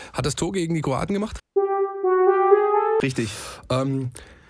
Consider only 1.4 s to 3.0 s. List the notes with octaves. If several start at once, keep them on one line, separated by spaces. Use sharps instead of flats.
G4
F#4
G4
G#4
A4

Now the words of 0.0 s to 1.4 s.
Hat das Tor gegen die Kroaten gemacht.